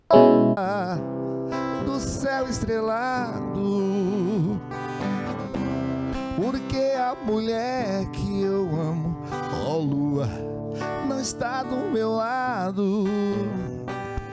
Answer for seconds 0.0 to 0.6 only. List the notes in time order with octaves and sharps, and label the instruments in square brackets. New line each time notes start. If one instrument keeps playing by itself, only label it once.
[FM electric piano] B2 G#3 C#4 E4